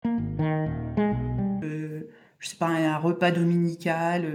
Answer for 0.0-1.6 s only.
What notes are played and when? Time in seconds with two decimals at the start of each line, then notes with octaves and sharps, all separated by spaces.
0.05 A#3
0.18 G#1
0.39 D#3
0.66 D#1
0.97 G#3
1.11 B1
1.38 G3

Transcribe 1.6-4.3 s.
euh, je sais pas, un repas dominical.